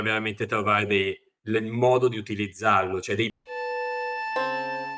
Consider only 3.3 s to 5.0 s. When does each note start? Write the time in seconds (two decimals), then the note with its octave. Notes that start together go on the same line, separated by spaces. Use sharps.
3.49 B4 A5
4.36 C#3 C4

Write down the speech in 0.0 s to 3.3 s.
veramente trovare dei, il modo di utilizzarlo, cioè dei